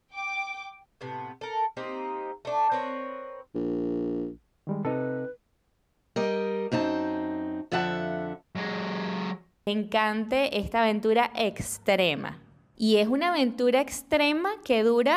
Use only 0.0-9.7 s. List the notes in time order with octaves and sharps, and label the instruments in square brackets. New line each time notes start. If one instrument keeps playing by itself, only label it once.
[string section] G5 D6
[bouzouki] A2 C3 B3
A4 A#4
A#3 C4 D#4 G4
A3 D4
C4 A#4 B4 C#5
[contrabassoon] A#1
[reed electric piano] D#3 G3 G#3
[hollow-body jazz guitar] C3 D#4 [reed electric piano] A4 [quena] B4
[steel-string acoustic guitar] G3 A#4 D#5
F#2 C4 D#4 A5
F2 D3 F3 E5 F#5 A5
[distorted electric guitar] F#3 G#3